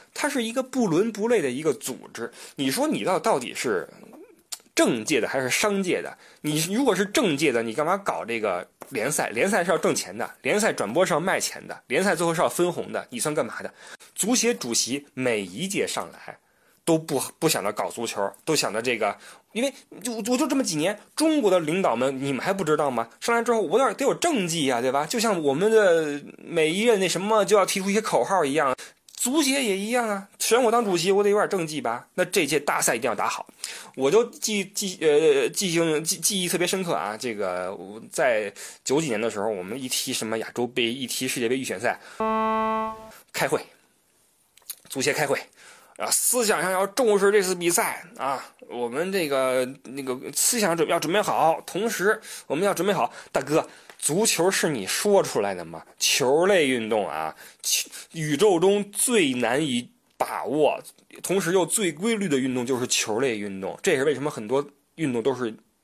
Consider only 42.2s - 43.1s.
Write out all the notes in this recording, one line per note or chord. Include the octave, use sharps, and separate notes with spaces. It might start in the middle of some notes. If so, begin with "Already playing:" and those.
Already playing: A3